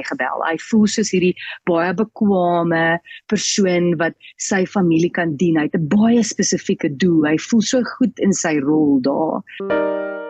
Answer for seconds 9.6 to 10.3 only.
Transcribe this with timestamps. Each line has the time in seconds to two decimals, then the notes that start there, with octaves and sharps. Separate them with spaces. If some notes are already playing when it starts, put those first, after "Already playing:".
Already playing: G3
9.70 D#4 A#4 D5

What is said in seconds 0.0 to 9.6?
gebel. Hy voel soos hierdie baie bekwame persoon wat sy familie kan dien. Hy het 'n baie spesifieke doel. Hy voel so goed in sy rol daar.